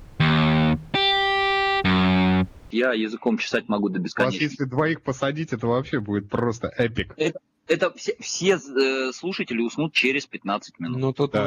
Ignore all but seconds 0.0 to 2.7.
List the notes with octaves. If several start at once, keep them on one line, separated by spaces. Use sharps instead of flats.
D#2
G4
F#2